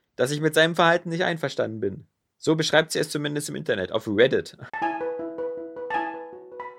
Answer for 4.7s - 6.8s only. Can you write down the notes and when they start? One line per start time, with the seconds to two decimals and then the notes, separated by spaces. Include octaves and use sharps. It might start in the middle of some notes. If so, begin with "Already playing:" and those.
4.74 A5
4.82 E4 G#5
5.01 B4
5.19 E4
5.38 B4
5.57 E4
5.77 B4
5.90 A5
5.94 E4 G#5
6.14 B4
6.33 F#4
6.52 B4
6.60 B5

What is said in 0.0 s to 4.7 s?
dass ich mit seinem Verhalten nicht einverstanden bin. So beschreibt sie es zumindest im Internet, auf Reddit.